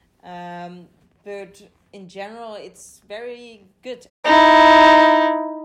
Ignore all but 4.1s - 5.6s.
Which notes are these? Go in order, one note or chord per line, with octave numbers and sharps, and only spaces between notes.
D#4 E4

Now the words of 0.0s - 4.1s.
Um, but in general, it's very good.